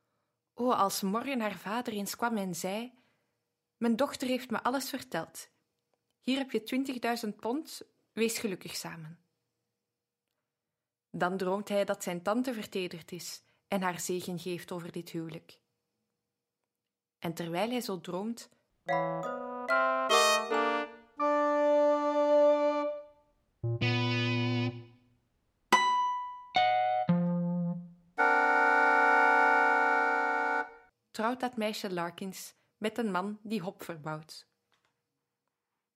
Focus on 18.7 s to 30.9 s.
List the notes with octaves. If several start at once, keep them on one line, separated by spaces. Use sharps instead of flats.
E3 C#5 F5 F#5 B5
B3 C5 D#5 D#6
C4 E5 F6
A3 G4 A#4 D#5 F#5 D6 G7
A#3 D4 A4 G#5
D4 D5
A#2
A#2 B3
B5
D#5 F#5
F3
C4 D4 A#4 F#5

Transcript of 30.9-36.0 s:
trouwt dat meisje Larkins met een man die hop verbouwt.